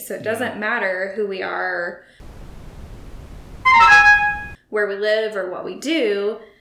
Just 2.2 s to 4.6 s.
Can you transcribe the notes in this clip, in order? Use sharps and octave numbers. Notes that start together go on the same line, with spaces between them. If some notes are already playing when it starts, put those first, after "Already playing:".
C6
A#5
E6
G#5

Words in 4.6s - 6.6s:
where we live, or what we do.